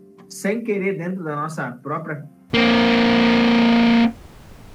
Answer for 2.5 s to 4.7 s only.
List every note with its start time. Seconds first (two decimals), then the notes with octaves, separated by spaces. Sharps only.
2.54 A#3 C4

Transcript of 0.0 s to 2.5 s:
sem querer, dentro da nossa própria